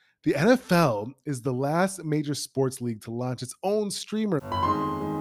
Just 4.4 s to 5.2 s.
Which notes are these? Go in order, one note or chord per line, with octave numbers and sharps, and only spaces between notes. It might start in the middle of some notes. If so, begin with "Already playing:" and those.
Already playing: G1
B5
F2 D#3 G#3 C6
D#3 G#3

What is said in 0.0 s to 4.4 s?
The NFL is the last major sports league to launch its own streamer.